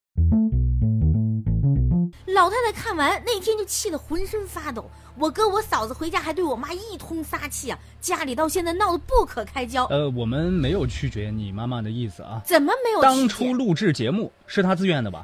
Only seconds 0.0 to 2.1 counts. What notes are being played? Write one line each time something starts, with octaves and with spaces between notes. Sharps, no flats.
E2
A3
B1
A2
D#2
A2
A1
C#3
B1
F3